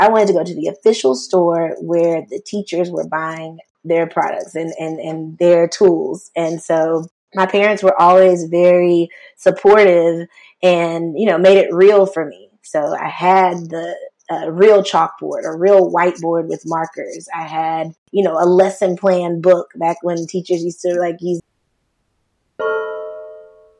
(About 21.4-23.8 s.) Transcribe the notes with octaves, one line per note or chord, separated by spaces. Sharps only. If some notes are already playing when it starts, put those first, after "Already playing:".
A4 C5 D#5 B5 C#6